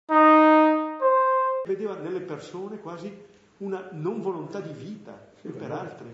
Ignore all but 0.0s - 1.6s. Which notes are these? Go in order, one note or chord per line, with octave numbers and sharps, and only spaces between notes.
D#4
C5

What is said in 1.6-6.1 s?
vedeva nelle persone quasi una non volontà di vita sì, per altri.